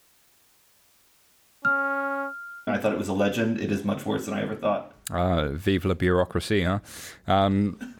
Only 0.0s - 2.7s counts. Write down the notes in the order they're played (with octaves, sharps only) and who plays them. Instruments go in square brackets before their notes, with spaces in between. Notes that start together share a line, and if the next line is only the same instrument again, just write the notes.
[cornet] C#4 [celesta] F6